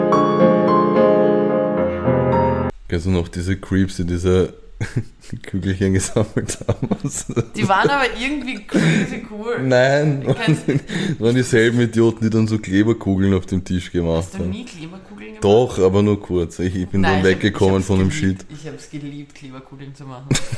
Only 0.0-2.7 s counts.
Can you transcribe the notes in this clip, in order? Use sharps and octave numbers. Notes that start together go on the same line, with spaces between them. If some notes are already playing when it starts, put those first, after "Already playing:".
Already playing: D3 F3 G#3
D3 C#6
F3 G#3
D3 C6
F3 G#3
D3
F3 G#3
F2
C3 F3 G#3 B3
F2 A#5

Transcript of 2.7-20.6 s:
Kennst du noch diese Creeps, die diese Kügelchen gesammelt haben? Die waren aber irgendwie crazy cool. Nein, das waren dieselben Idioten, die dann so Kleberkugeln auf dem Tisch gemacht Hast du haben. nie Kleberkugeln gemacht? Doch, aber nur kurz. Ich, ich bin Nein, dann ich hab- weggekommen hab's von dem. Shit. Ich habe es geliebt, Kleberkugeln zu machen.